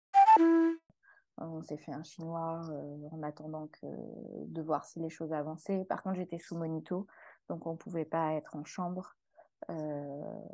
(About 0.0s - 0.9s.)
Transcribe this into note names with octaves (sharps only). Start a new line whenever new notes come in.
G5
A5
E4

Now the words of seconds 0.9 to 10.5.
On s'est fait un chinois euh, en attendant que, de voir si les choses avançaient. Par contre, j'étais sous monito, donc on ne pouvait pas être en chambre euh,